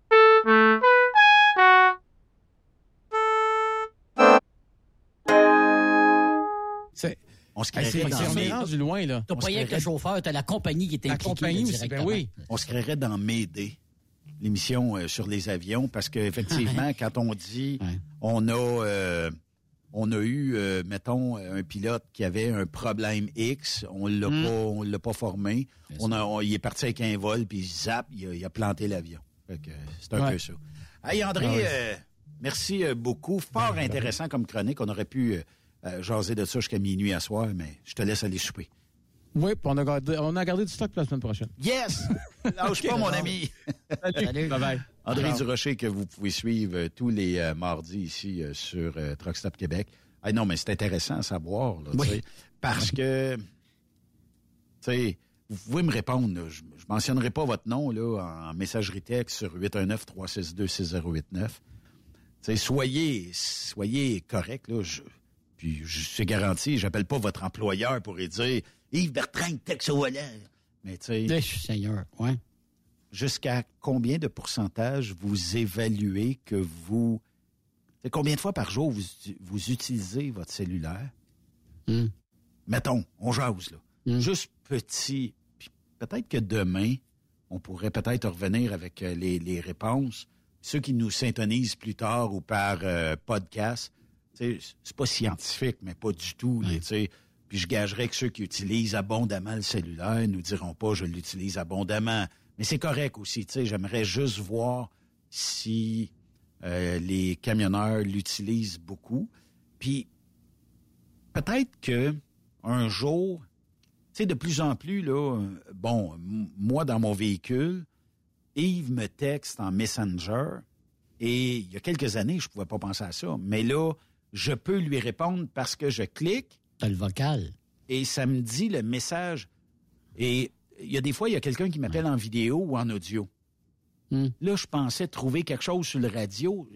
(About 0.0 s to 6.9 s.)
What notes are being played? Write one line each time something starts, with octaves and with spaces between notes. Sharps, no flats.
A4
A3
B4
G#5
F#4
A4
A3 B3 C4 D4 G5 E6
G#3 C4 D#4 G#4 D#5 G#5